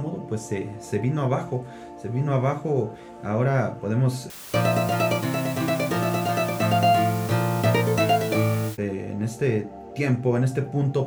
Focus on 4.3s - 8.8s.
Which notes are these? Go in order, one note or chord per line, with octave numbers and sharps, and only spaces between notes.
A#2 F3 D5
E5
E5
A#2 F3 F5
E5
D5
C3 E3
E5
E5
C3 E3 E5
E5
D5
A#2 F3 A#4
E5
E5
A#2 F3 F5
E5
D5
A2 F3 E5
F5
F5
A2 F3
A#2 F3
A#2 F3 E5
A#4
A4
A2 E3 E5
F5
E5
A2 E3 D5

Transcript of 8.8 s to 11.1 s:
eh, en este tiempo, en este punto